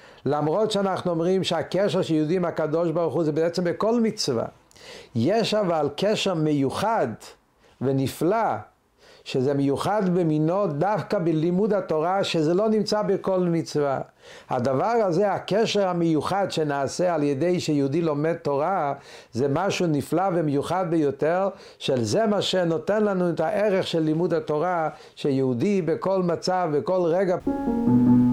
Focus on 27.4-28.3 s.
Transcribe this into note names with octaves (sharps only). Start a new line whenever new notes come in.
C#4
A#3
B2
B2